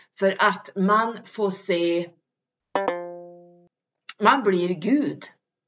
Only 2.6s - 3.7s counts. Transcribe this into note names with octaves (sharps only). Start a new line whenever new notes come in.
G3
F3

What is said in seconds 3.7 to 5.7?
man blir Gud.